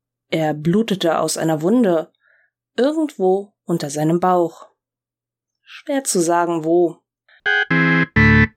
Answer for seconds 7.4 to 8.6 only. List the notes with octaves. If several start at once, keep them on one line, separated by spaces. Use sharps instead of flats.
G#4 F#5 G5
E3 C4 G#4
D2 A2 A3 B5